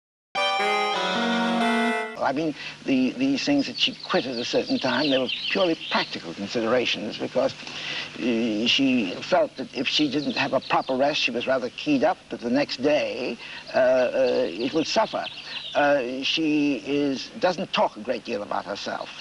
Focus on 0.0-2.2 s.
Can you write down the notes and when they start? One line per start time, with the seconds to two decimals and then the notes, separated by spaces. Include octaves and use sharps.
0.36 B3 D5 G5
0.59 F3 G#3 G#4
0.94 E3 F#3 D5 B5
1.15 A#3
1.60 A3 B4 F5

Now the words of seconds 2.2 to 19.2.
I mean, the, these things that she quit at a certain time, they were purely practical considerations because uh, she felt that if she didn't have a proper rest, she was rather keyed up that the next day uh, uh, it would suffer. Uh, she is doesn't talk a great deal about herself.